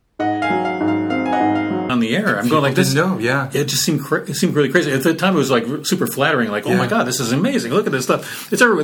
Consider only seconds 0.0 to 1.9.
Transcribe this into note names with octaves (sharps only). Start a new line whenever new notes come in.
G#2 D#5 F#5
F5 G#5
F#3
F5
G#2
F5
C4 F5
G#5
D#5 F#5
G#2
F5
F#3